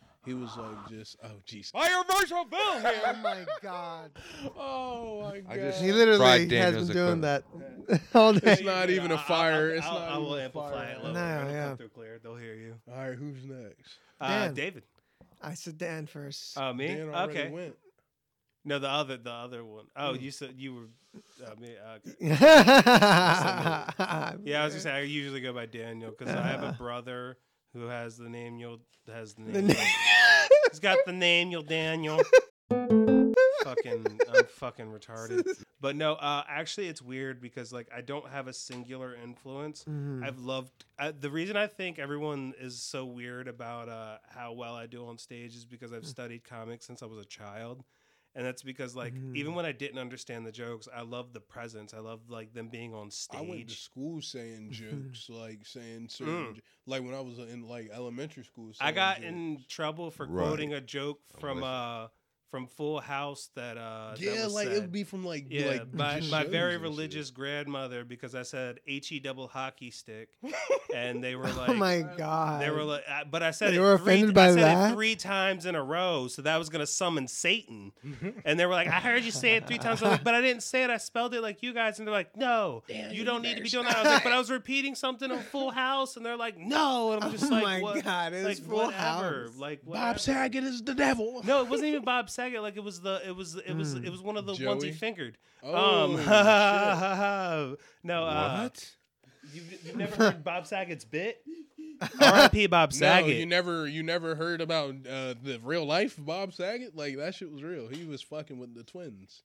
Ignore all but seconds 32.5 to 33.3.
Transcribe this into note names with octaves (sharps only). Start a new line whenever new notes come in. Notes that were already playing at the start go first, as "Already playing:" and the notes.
B3
A3
C4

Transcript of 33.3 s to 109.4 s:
fucking, I'm fucking retarded. But no, uh, actually, it's weird because like I don't have a singular influence. I've loved I, the reason I think everyone is so weird about uh, how well I do on stage is because I've studied comics since I was a child. And that's because, like, even when I didn't understand the jokes, I loved the presence. I loved like them being on stage. I went to school saying jokes, like saying certain, j- like when I was in like elementary school. Mm. I got jokes. in trouble for Right. quoting a joke from with uh from Full House that uh that Yeah, was like it would be from like yeah, like my, my very and shit. religious grandmother because I said he double hockey stick, and they were like, oh my god, they were like, uh, but I said They it were three, offended I by said that? it three times in a row, so that was gonna summon Satan, and they were like, I heard you say it three times, I'm like, but I didn't say it, I spelled it like you guys, and they're like, no, you don't need to be doing that. I was like, but I was repeating something on Full House, and they're like, no, and I'm just Oh like, my what? God, it like Full whatever, House. like Bob whatever. Saget is the devil. No, it wasn't even Bob Saget. Like it was the it was it was it was one of the ones he fingered. Oh, um, no, uh, What? You've, you've never heard Bob Saget's bit? R.I.P. Bob No, Saget. you never you never heard about uh, the real life Bob Saget? Like that shit was real. He was fucking with the twins.